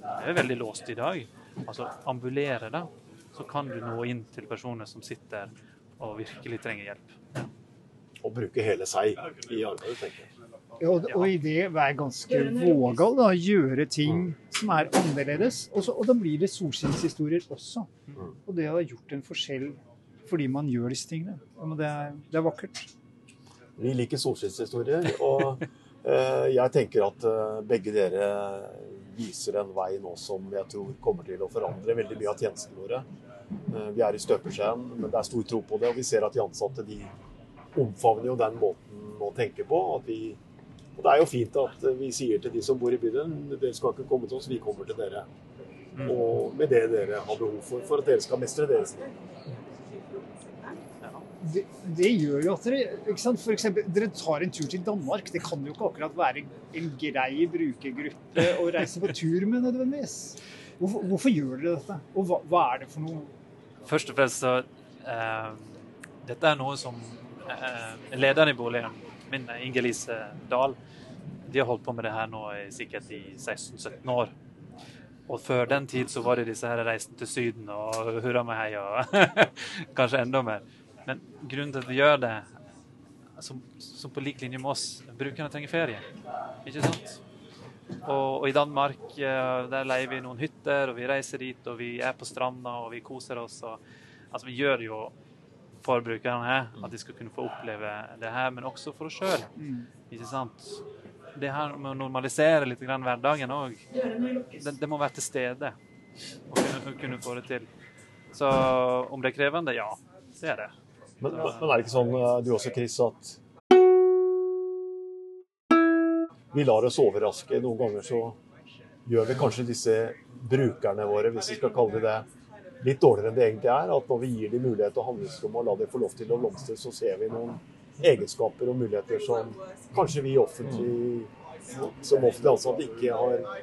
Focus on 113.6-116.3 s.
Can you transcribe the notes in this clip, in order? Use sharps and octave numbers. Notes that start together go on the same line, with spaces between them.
F#4
E4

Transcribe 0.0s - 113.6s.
er veldig låst i dag, altså ambulere, da, så kan du nå inn til personer som sitter og virkelig trenger hjelp. Ja. Og bruke hele seg i arbeidet, tenker jeg. Ja, og, og, i det være ganske vågal, da, gjøre ting som er annerledes. Og, så, og da blir det solskinnshistorier også. Og det har gjort en forskjell fordi man gjør disse tingene. Det er, det er vakkert. Vi liker solskinnshistorier, og uh, jeg tenker at uh, begge dere viser en vei nå som jeg tror kommer til å forandre veldig mye av tjenestene våre. Uh, vi er i støpeskjeen, men det er stor tro på det, og vi ser at de ansatte de omfavner jo den måten å tenke på. vi og Det er jo fint at vi sier til de som bor i bydelen dere skal ikke komme til oss, vi kommer til dere. Mm. Og med det dere har behov for, for at dere skal mestre deres liv. Det, det, gjør jo at dere ikke sant? For eksempel, dere tar en tur til Danmark. Det kan jo ikke akkurat være en grei brukergruppe å reise på tur med nødvendigvis. Hvorfor, hvorfor gjør dere dette, og hva, hva, er det for noe? Først og fremst så uh, Dette er noe som uh, lederen i boligen min, Inger-Lise Dahl, de har holdt på med det her nå i, sikkert i 16-17 år. Og før den tid så var det disse her reisene til Syden og hurra meg hei og kanskje enda mer. Men grunnen til at vi gjør det, som, som på lik linje med oss, brukerne trenger ferie. Ikke sant? Og, og, i Danmark der leier vi noen hytter, og vi reiser dit, og vi er på stranda og vi koser oss. Og, altså Vi gjør jo for brukerne, at de skal kunne få oppleve det her, men også for oss sjøl. Mm. Ikke sant? Det her med å normalisere litt grann hverdagen òg, det, det, må være til stede å kunne, kunne, få det til. Så om det er krevende, ja, det er det. Men, men, er det ikke sånn eh, du også, Chris, at